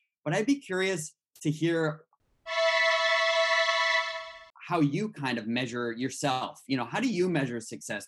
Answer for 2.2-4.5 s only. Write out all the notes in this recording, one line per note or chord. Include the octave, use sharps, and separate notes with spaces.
E5 B5 C#6 A6 B6 C7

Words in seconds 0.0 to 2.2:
But I'd be curious to hear